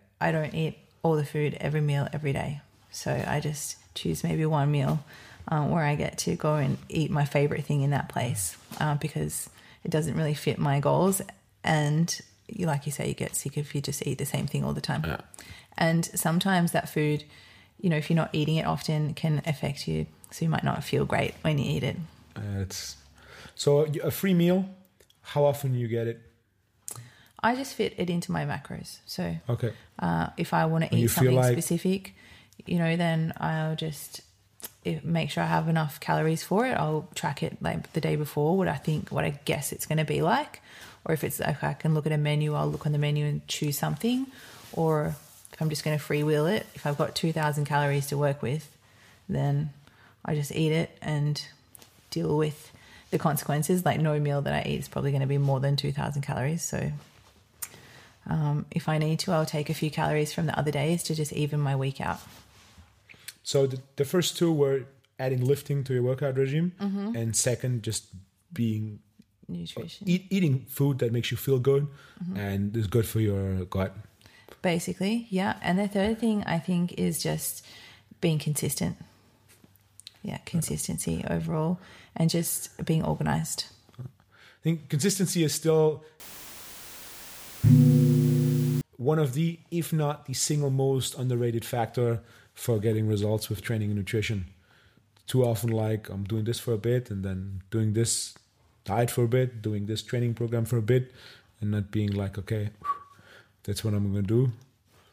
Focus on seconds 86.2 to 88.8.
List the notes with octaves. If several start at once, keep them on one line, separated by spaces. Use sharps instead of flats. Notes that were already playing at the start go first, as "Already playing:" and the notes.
A#2 D3 B3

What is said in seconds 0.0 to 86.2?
I don't eat all the food every meal every day. So I just choose maybe one meal um, where I get to go and eat my favorite thing in that place uh, because it doesn't really fit my goals. And you, like you say, you get sick if you just eat the same thing all the time. Yeah. And sometimes that food, you know, if you're not eating it often, can affect you. So you might not feel great when you eat it. Uh, it's so a free meal. How often you get it? I just fit it into my macros. So Okay, Uh, if I want to eat something like- specific, you know, then I'll just make sure I have enough calories for it. I'll track it like the day before, what I think, what I guess it's going to be like. Or if it's like I can look at a menu, I'll look on the menu and choose something. Or if I'm just going to freewheel it, if I've got 2,000 calories to work with, then I just eat it and deal with the consequences. Like no meal that I eat is probably going to be more than 2,000 calories. So um, if I need to, I'll take a few calories from the other days to just even my week out. so the, the first two were adding lifting to your workout regime, Mm-hmm. and second, just being nutrition. Eat, eating food that makes you feel good and is good for your gut. Basically, yeah. And the third thing I think is just being consistent. Yeah, consistency overall and just being organized. I think consistency is still